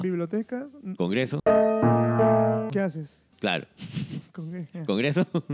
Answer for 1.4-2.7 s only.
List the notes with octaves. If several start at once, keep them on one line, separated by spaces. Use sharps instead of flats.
A3 D#5
A#2
A3